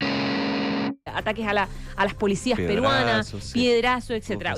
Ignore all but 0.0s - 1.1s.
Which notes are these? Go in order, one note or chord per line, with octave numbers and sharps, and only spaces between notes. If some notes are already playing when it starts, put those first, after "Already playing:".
G#3 A#3 C#4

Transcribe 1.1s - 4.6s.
a- ataques a, la- a las policías peruanas, sí. piedrazo, etcétera.